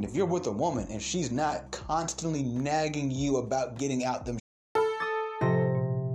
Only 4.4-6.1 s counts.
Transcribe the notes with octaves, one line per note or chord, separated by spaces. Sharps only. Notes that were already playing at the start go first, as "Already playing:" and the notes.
A4 B5 F6
D6 D#6 A6
A2 C3 F3 F4 A#6
A#2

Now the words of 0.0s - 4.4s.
If you're with a woman and she's not constantly nagging you about getting out them